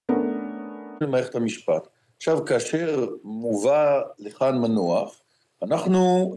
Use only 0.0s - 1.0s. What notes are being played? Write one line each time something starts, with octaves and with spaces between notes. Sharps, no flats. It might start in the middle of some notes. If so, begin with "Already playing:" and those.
A3 B3 C#4 D4 A#4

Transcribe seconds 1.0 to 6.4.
למערכת המשפט. עכשיו, כאשר מובא לכאן מנוח, אנחנו